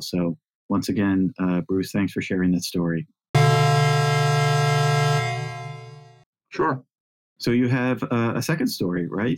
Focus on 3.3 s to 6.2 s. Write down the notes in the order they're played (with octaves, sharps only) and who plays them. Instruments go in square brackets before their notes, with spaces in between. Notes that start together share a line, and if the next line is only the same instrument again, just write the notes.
[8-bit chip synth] B2 D3 F5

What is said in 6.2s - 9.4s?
Sure. So, you have uh, a second story, right?